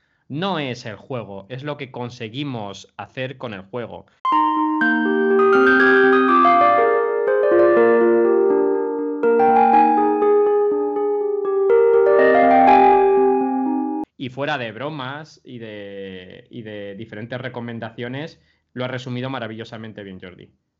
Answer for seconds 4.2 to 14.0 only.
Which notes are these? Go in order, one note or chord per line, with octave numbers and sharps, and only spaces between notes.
C6
D#4 A#5
D#4
A#3 G6
G4
G4
D#6
C4 F6
G6
G4 G#6
G6
C4
D#6
F4 D6
F5
D4
D5
G#4 A#4
G#4
G#4 C5
D5
F4
D5
A#3 A#4
F4
G4
D4
D4
D4
A#3 A#4
G5
A#3
G#5
D#4 G#5
G#4
G#4
G#4
D4
G#4
G4
G4
G4 A#4
G4 A#4
D5
C4 D#5
F5
C4
G5
G4 G#5
G4
C4
C4
D#4